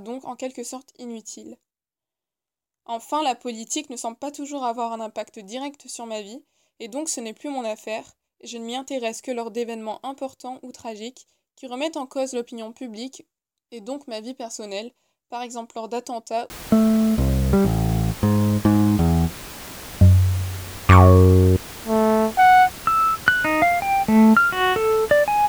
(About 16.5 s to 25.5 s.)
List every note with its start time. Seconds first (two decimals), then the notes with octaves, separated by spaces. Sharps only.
16.72 A3
17.18 C2
17.53 G3
17.65 A1
18.23 G#2
18.65 G#2
18.99 E2
20.01 F#2
20.89 F#2 C#6 D6
21.87 A3
22.38 F#5
22.87 E6
23.28 F#6
23.45 D#4
23.62 F5
23.82 G5
24.08 A3
24.37 F6
24.52 F#4
24.76 A4
25.11 D5
25.28 G#5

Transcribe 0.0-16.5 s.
donc en quelque sorte inutile. Enfin, la politique ne semble pas toujours avoir un impact direct sur ma vie, et donc ce n'est plus mon affaire, et je ne m'y intéresse que lors d'événements importants ou tragiques qui remettent en cause l'opinion publique et donc ma vie personnelle, par exemple lors d'attentats